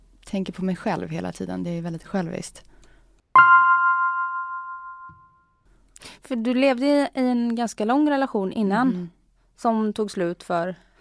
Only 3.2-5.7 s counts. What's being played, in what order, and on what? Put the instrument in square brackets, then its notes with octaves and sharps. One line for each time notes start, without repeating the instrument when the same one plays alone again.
[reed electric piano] C6 F6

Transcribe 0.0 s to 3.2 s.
tänker på mig själv hela tiden. Det är väldigt själviskt.